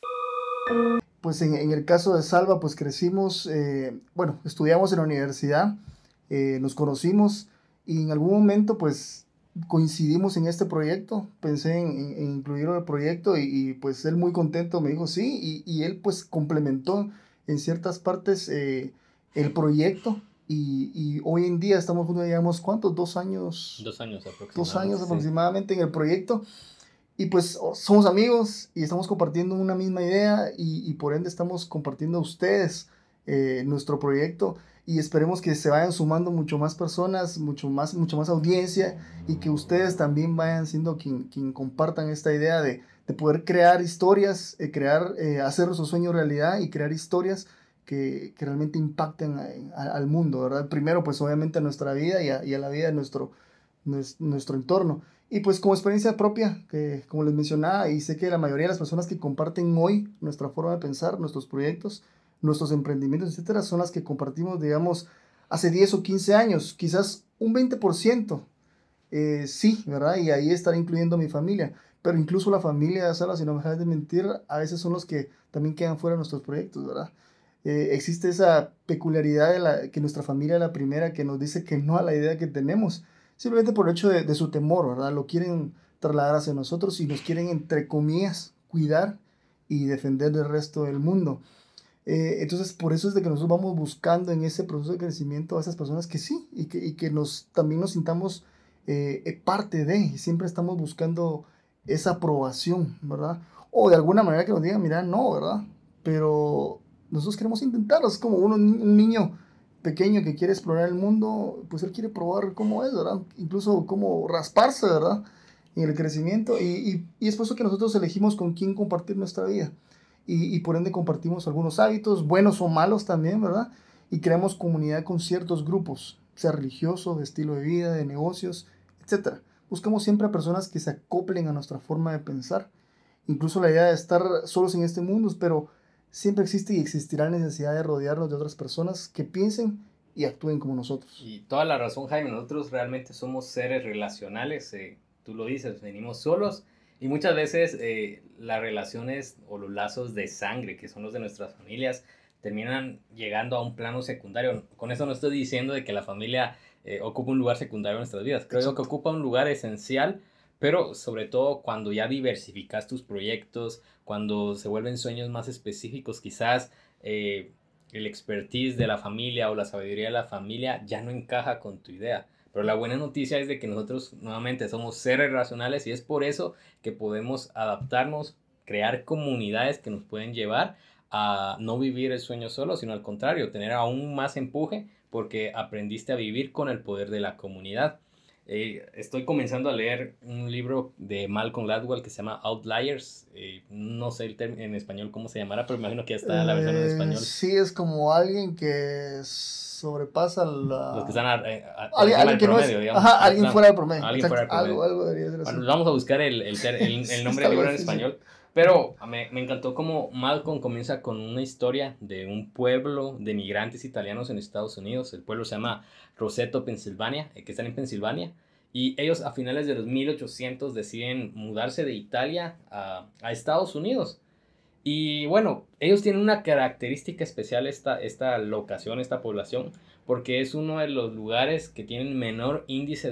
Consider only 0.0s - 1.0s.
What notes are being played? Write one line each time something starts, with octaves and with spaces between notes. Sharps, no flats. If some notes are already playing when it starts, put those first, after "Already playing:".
B4 D6 D#6
A#3 A6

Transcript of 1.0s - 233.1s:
pues en, el caso de Salva, pues crecimos, eh, bueno, estudiamos en la universidad, eh, nos conocimos y en algún momento pues coincidimos en este proyecto, pensé en, incluirlo en el proyecto y, pues él muy contento me dijo sí y, él pues complementó en ciertas partes eh, el proyecto y, hoy en día estamos juntos, digamos, ¿cuántos? Dos años. Dos años aproximadamente. Dos años aproximadamente en el proyecto. Y pues oh, somos amigos y estamos compartiendo una misma idea y, por ende estamos compartiendo a ustedes eh, nuestro proyecto y esperemos que se vayan sumando mucho más personas, mucho más, mucho más audiencia y que ustedes también vayan siendo quien, quien compartan esta idea de, de poder crear historias, eh, crear, eh, hacer nuestros sueños realidad y crear historias que, que realmente impacten al mundo, ¿verdad? Primero pues obviamente a nuestra vida y a, y a la vida de nuestro, nuestro entorno. Y pues como experiencia propia, que como les mencionaba, y sé que la mayoría de las personas que comparten hoy nuestra forma de pensar, nuestros proyectos, nuestros emprendimientos, etcétera, son las que compartimos, digamos, hace 10 o 15 años, quizás un 20%. Eh, sí, ¿verdad? Y ahí estará incluyendo mi familia. Pero incluso la familia, Sala, si no me dejas de mentir, a veces son los que también quedan fuera de nuestros proyectos, ¿verdad? Eh, existe esa peculiaridad de la, que nuestra familia es la primera que nos dice que no a la idea que tenemos simplemente por el hecho de, su temor, ¿verdad? Lo quieren trasladar hacia nosotros y nos quieren, entre comillas, cuidar y defender del resto del mundo. Eh, entonces, por eso es de que nosotros vamos buscando en ese proceso de crecimiento a esas personas que sí y que, y que nos, también nos sintamos eh, eh, parte de, y siempre estamos buscando esa aprobación, ¿verdad? O de alguna manera que nos digan, mira, no, ¿verdad? Pero nosotros queremos intentarlo, es como un niño pequeño que quiere explorar el mundo, pues él quiere probar cómo es, ¿verdad? Incluso cómo rasparse, ¿verdad? En el crecimiento. Y, y, es por eso que nosotros elegimos con quién compartir nuestra vida. Y, y, por ende compartimos algunos hábitos, buenos o malos también, ¿verdad? Y creamos comunidad con ciertos grupos, sea religioso, de estilo de vida, de negocios, etc. Buscamos siempre a personas que se acoplen a nuestra forma de pensar. Incluso la idea de estar solos en este mundo, pero siempre existe y existirá la necesidad de rodearnos de otras personas que piensen y actúen como nosotros. Y toda la razón, Jaime, nosotros realmente somos seres relacionales, eh, tú lo dices, venimos solos y muchas veces eh, las relaciones o los lazos de sangre, que son los de nuestras familias, terminan llegando a un plano secundario. Con eso no estoy diciendo de que la familia eh, ocupa un lugar secundario en nuestras vidas, creo que ocupa un lugar esencial pero sobre todo cuando ya diversificas tus proyectos, cuando se vuelven sueños más específicos, quizás eh, el expertise de la familia o la sabiduría de la familia ya no encaja con tu idea. Pero la buena noticia es de que nosotros nuevamente somos seres racionales y es por eso que podemos adaptarnos, crear comunidades que nos pueden llevar a no vivir el sueño solo, sino al contrario, tener aún más empuje porque aprendiste a vivir con el poder de la comunidad. Eh, estoy comenzando a leer un libro de Malcolm Gladwell que se llama Outliers. Eh, no sé en español cómo se llamará, pero me imagino que ya está la versión en eh, español. Sí, es como alguien que sobrepasa la... Los que están a, alguien, que no es, digamos. Ajá, alguien fuera de promedio. Alguien fuera de promedio. Algo, algo debería ser así. Bueno, vamos a buscar el, el, el, el nombre del libro en español. Pero me, me, encantó cómo Malcolm comienza con una historia de un pueblo de migrantes italianos en Estados Unidos. El pueblo se llama Roseto, Pensilvania, eh, que están en Pensilvania. Y ellos a finales de los 1800 deciden mudarse de Italia a, a Estados Unidos. Y bueno, ellos tienen una característica especial esta, esta locación, esta población, porque es uno de los lugares que tienen menor índice